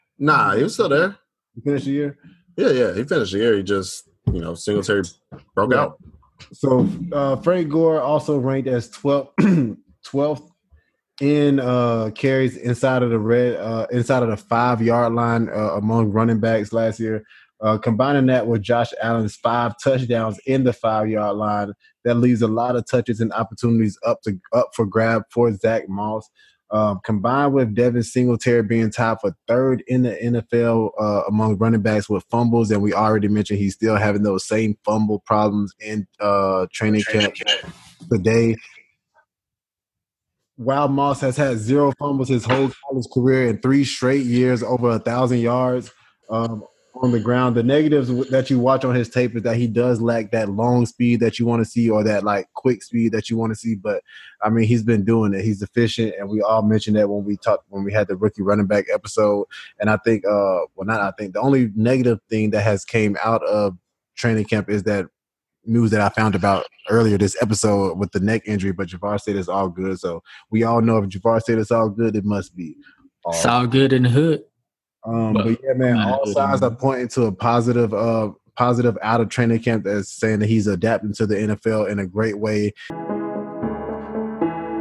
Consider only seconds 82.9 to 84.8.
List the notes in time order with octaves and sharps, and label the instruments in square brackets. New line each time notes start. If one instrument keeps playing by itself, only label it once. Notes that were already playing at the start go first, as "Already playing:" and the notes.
Already playing: [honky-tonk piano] C#3 E3 G#3
G#3
G#3
D2
A3
A3
E3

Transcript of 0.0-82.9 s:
Nah, he was still there. He finished the year. Yeah, yeah, he finished the year. He just you know, Singletary broke yeah. out. So uh, Frank Gore also ranked as 12th, 12th in uh, carries inside of the red, uh, inside of the five yard line uh, among running backs last year. Uh, combining that with Josh Allen's five touchdowns in the five yard line, that leaves a lot of touches and opportunities up to up for grab for Zack Moss. Um, combined with Devin Singletary being tied for third in the NFL uh, among running backs with fumbles, and we already mentioned he's still having those same fumble problems in uh, training, training camp, camp today. While Moss has had zero fumbles his whole college career in three straight years, over a thousand yards. Um, on the ground. The negatives that you watch on his tape is that he does lack that long speed that you want to see or that like quick speed that you want to see. But I mean, he's been doing it. He's efficient, and we all mentioned that when we talked when we had the rookie running back episode. And I think, uh, well, not I think the only negative thing that has came out of training camp is that news that I found about earlier this episode with the neck injury. But Javar said it's all good, so we all know if Javar said it's all good, it must be. All it's all good in the hood. Um, but, but, yeah, man, all signs are pointing to a positive, uh, positive out of training camp that's saying that he's adapting to the NFL in a great way.